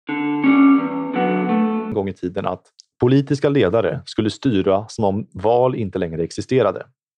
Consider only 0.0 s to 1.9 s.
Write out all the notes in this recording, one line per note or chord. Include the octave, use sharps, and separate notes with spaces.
D3
G3 C#4
E2
D3 F#3 B3
A3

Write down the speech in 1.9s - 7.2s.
gång i tiden att politiska ledare skulle styra som om val inte längre existerade.